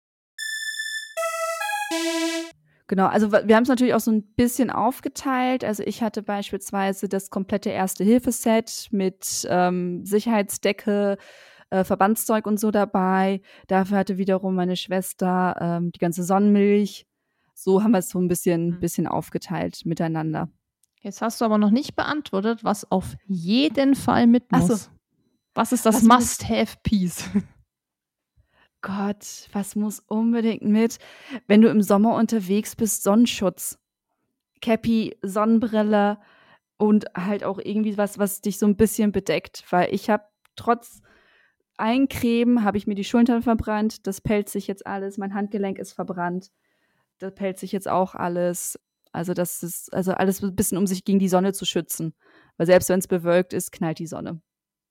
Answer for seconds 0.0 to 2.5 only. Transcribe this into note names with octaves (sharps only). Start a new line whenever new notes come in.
A6
E5
G#5
E4